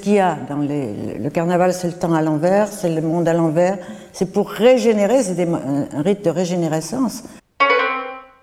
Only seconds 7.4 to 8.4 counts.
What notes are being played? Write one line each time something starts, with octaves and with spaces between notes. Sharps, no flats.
C#4
B4
C4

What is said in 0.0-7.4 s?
qu'il y a dans les, le carnaval, c'est le temps à l'envers, c'est le monde à l'envers. C'est pour régénérer, c'est un, rite de régénérescence